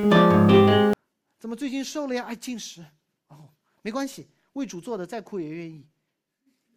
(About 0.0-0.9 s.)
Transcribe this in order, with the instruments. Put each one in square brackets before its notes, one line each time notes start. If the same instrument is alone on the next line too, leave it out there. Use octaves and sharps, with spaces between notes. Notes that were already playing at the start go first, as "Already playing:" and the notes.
Already playing: [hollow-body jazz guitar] G#3
F3 D5
G#2
C4 G4
G#3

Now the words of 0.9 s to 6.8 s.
怎么最近瘦了呀？哎，进食哦，没关系，为主做的再苦也愿意。